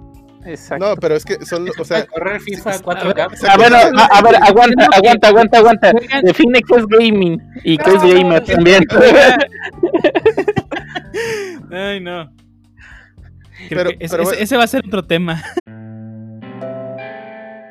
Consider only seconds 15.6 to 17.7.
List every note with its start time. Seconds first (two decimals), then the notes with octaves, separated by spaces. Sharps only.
15.67 A2
16.42 B2 G3 C4
16.61 C5 E5
16.98 A3 G#4 G5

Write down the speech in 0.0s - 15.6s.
Exacto. No, pero es que son, o sea, correr FIFA sí, 4K. A ver, a, a ver, aguanta, aguanta, aguanta, aguanta. Define qué es gaming y qué es gamer también. Ay, no. Pero- ese, pero ese- bueno. ese va a ser otro tema.